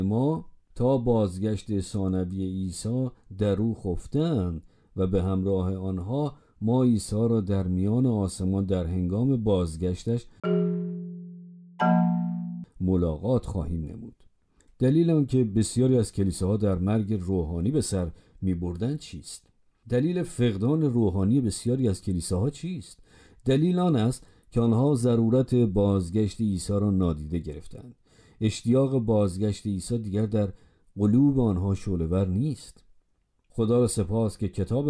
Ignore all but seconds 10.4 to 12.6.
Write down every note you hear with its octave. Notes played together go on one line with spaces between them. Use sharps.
F3 F#4 G#4
F3 A#3 F#5 A5 B5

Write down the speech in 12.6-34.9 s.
ملاقات خواهیم نمود. دلیل آنکه بسیاری از کلیساها در مرگ روحانی به سر می بردن چیست؟ دلیل فقدان روحانی بسیاری از کلیساها چیست؟ دلیل آن است که آنها ضرورت بازگشت عیسی را نادیده گرفتند. اشتیاق بازگشت عیسی دیگر در قلوب آنها شعلهور نیست. خدا را سپاس که کتاب